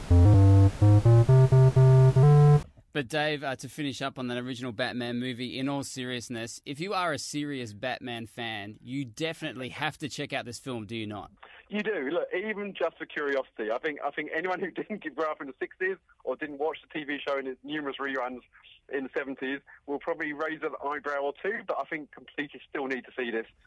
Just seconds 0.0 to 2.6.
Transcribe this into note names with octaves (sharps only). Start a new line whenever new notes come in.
F2
G#2
G2
G#2
A#2
C3
C3
C3
C3
D3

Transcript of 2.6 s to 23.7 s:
But Dave, uh, to finish up on that original Batman movie, in all seriousness, if you are a serious Batman fan, you definitely have to check out this film. Do you not? You do. Look, even just for curiosity, I think I think anyone who didn't grow up in the '60s or didn't watch the TV show in its numerous reruns in the '70s will probably raise an eyebrow or two. But I think completely still need to see this